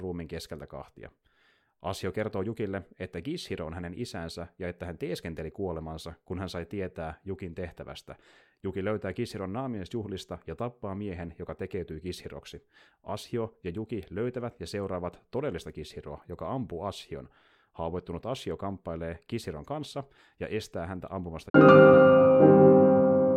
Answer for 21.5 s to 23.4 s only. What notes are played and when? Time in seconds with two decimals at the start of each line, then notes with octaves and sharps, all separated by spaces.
21.54 D#3 G3 C4 F6
21.61 D#6
21.69 D6 F6
22.40 D#3 G3 C4